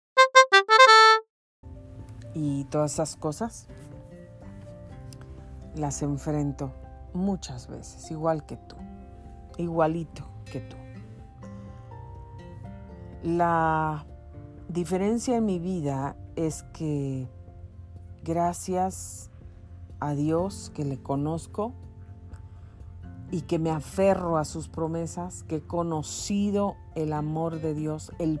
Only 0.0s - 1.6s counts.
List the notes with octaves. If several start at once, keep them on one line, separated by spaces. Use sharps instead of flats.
C5
C5
G4
A4
C5
A4